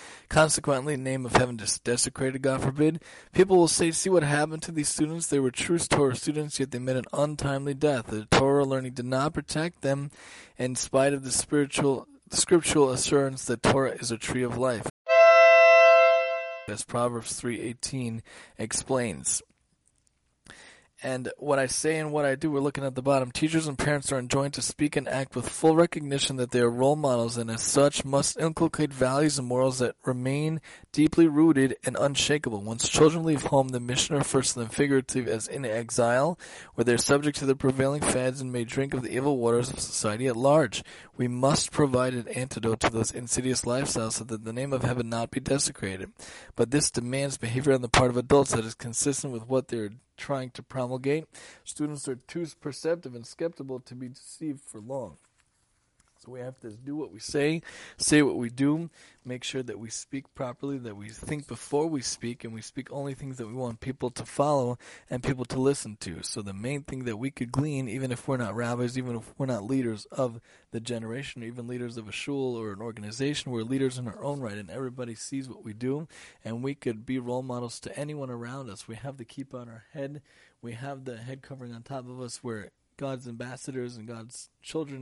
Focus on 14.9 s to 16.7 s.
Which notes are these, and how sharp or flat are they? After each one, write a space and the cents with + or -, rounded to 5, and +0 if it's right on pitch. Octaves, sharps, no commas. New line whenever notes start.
C5 +0 E5 +25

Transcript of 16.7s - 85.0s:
as Proverbs 3.18 explains. And what I say and what I do, we're looking at the bottom. Teachers and parents are enjoined to speak and act with full recognition that they are role models and as such must inculcate values and morals that remain deeply rooted and unshakable. Once children leave home, the Mishnah refers to them figuratively as in exile, where they are subject to the prevailing fads and may drink of the evil waters of society at large. We must provide an antidote to those insidious lifestyles so that the name of heaven not be desecrated. But this demands behavior on the part of adults that is consistent with what they're trying to promulgate. Students are too perceptive and skeptical to be deceived for long. So we have to do what we say, say what we do, make sure that we speak properly, that we think before we speak, and we speak only things that we want people to follow and people to listen to. So the main thing that we could glean, even if we're not rabbis, even if we're not leaders of the generation, or even leaders of a shul or an organization, we're leaders in our own right, and everybody sees what we do, and we could be role models to anyone around us. We have the kippah on our head, we have the head covering on top of us where God's ambassadors and God's children